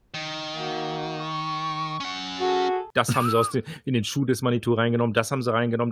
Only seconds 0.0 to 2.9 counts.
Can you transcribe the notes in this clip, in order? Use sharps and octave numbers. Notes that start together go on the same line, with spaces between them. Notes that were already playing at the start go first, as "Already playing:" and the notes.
D#3
A#3 F#4
C#6
C#4 F#5
F#4 G#4 A4